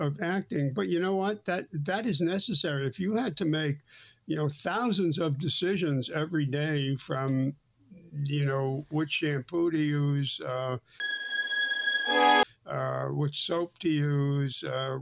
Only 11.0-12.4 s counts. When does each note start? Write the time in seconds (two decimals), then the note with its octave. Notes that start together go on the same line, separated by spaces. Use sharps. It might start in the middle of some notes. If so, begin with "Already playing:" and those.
Already playing: G#6
11.32 G#6
12.10 B3 D4 G#4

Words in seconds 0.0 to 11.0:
of acting. But you know what? That that is necessary. If you had to make, you know, thousands of decisions every day from you know, which shampoo to use, uh,